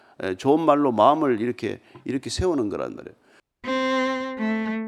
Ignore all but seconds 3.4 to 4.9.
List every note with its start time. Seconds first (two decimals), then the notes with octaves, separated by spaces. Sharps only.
3.65 C4
4.39 A3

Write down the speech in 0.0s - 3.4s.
예, 좋은 말로 마음을 이렇게 이렇게 세우는 거란 말이에요.